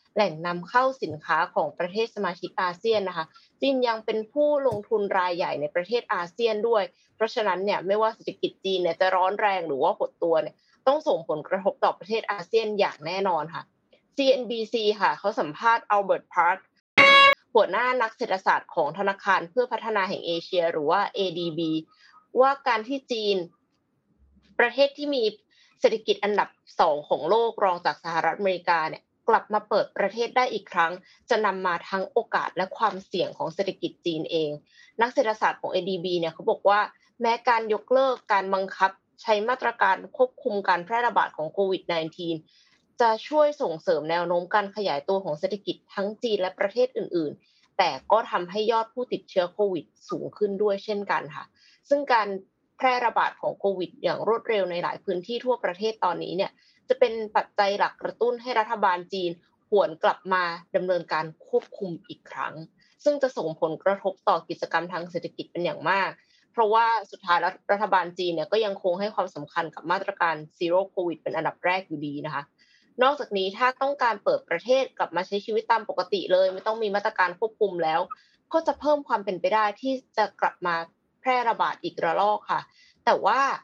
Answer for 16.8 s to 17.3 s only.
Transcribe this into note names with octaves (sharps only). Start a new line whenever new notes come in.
C#5